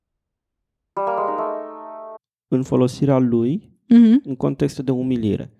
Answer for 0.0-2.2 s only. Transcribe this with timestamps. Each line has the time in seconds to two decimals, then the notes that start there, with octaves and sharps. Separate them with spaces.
0.97 G3
1.07 A#3
1.17 G#3
1.28 D#4
1.38 A3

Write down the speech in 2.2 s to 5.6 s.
în folosirea lui uh-huh. în contexte de umilire.